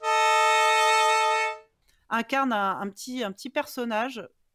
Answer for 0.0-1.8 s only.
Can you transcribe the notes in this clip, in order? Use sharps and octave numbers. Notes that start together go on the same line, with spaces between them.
A4 D#5